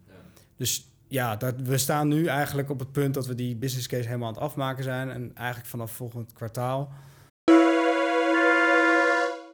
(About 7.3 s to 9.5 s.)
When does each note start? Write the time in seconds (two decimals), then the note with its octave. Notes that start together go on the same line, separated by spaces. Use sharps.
7.48 E4 B4 C#5 F5
8.34 F4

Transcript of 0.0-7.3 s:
Ja. Dus ja, dat, we staan nu eigenlijk op het punt dat we die business case helemaal aan het afmaken zijn. En eigenlijk vanaf volgend kwartaal